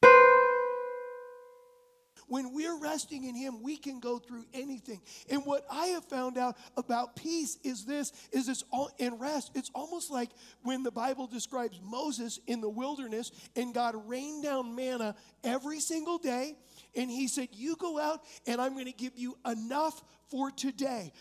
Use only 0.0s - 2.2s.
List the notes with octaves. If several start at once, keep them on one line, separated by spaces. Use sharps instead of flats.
B4 C5